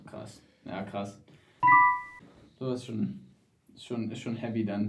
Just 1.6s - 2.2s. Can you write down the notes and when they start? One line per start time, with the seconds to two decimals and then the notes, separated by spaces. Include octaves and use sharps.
1.63 B5
1.67 B6
1.72 D6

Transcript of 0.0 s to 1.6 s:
Krass. Ja, krass.